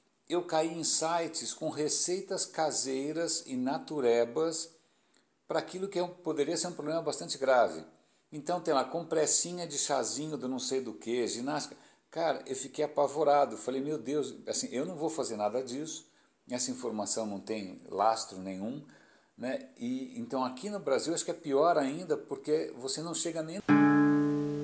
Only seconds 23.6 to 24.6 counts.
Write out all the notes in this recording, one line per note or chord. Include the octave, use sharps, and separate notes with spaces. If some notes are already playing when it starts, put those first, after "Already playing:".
D3 G#3 G#4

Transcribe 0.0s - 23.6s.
eu caí em sites com receitas caseiras e naturebas para aquilo que é poderia ser um problema bastante grave. Então tem lá compressinha de chazinho do não sei do que, ginástica. Cara, eu fiquei apavorado. Falei, meu Deus, assim, eu não vou fazer nada disso. Essa informação não tem lastro nenhum. Né? E, então aqui no Brasil acho que é pior ainda porque você não chega nem